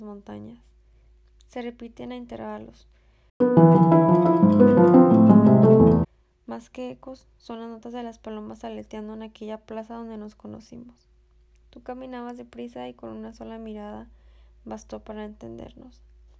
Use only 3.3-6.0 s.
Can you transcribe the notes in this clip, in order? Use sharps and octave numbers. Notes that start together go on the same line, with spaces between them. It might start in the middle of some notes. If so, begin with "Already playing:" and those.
B3
E3
E3
E4
F3
E4
G#2
B3
F3
C4
A2
G#3
C3
A3
E2